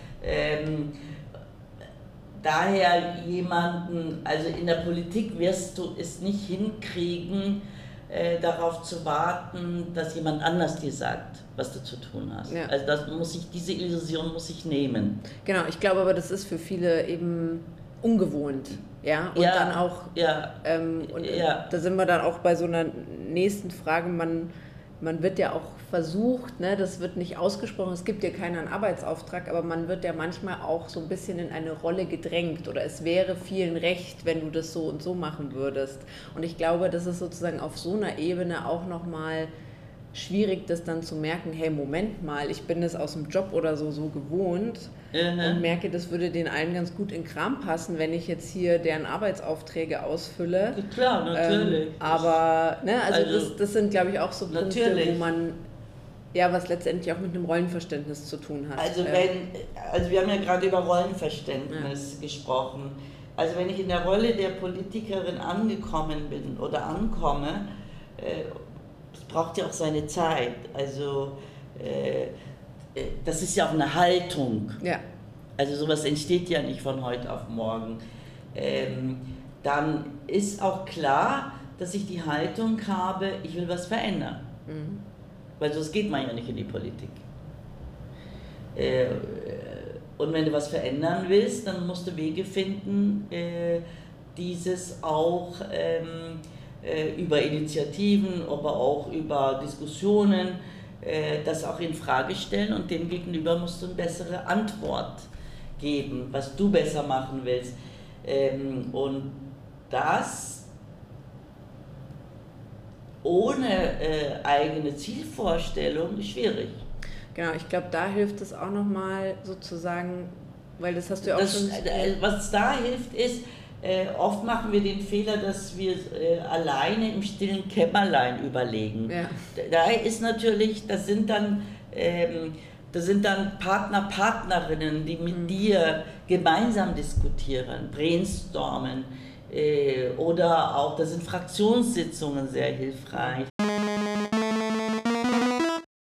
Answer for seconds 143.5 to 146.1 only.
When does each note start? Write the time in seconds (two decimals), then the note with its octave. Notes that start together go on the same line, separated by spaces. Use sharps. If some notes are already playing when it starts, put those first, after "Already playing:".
143.59 G#3
144.32 A3
145.05 A#3
145.24 B3
145.33 A#3
145.41 B3
145.60 E4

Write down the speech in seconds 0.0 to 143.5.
Ähm, daher jemanden, also in der Politik wirst du es nicht hinkriegen, äh, darauf zu warten, dass jemand anders dir sagt, was du zu tun hast. Ja. Also das muss ich, diese Illusion muss ich nehmen. Genau, ich glaube aber, das ist für viele eben ungewohnt. Ja, und ja, dann auch, ja, ähm, und ja. da sind wir dann auch bei so einer nächsten Frage, man man wird ja auch versucht, ne, das wird nicht ausgesprochen, es gibt ja keinen Arbeitsauftrag, aber man wird ja manchmal auch so ein bisschen in eine Rolle gedrängt oder es wäre vielen recht, wenn du das so und so machen würdest. Und ich glaube, das ist sozusagen auf so einer Ebene auch nochmal schwierig, das dann zu merken, hey, Moment mal, ich bin das aus dem Job oder so so gewohnt mhm. und merke, das würde den allen ganz gut in Kram passen, wenn ich jetzt hier deren Arbeitsaufträge ausfülle. Klar, natürlich. Ähm, aber, ne, also, also das, das sind, glaube ich, auch so Punkte, natürlich. wo man ja, was letztendlich auch mit einem Rollenverständnis zu tun hat. Also wenn, also wir haben ja gerade über Rollenverständnis ja. gesprochen. Also wenn ich in der Rolle der Politikerin angekommen bin oder ankomme, äh, braucht ja auch seine Zeit. Also äh, äh, das ist ja auch eine Haltung. Ja. Also sowas entsteht ja nicht von heute auf morgen. Ähm, dann ist auch klar, dass ich die Haltung habe, ich will was verändern. Mhm. Weil sonst geht man ja nicht in die Politik. Äh, und wenn du was verändern willst, dann musst du Wege finden, äh, dieses auch ähm, äh, über Initiativen, aber auch über Diskussionen, äh, das auch in Frage stellen und dem gegenüber musst du eine bessere Antwort geben, was du besser machen willst. Ähm, und das ohne äh, eigene Zielvorstellung ist schwierig. Genau, ich glaube, da hilft es auch nochmal sozusagen, weil das hast du ja auch das, schon. Was da hilft, ist, äh, oft machen wir den Fehler, dass wir äh, alleine im stillen Kämmerlein überlegen. Ja. Da ist natürlich, das sind dann, ähm, das sind dann Partner, Partnerinnen, die mit mhm. dir gemeinsam diskutieren, brainstormen. Äh, oder auch, da sind Fraktionssitzungen sehr hilfreich.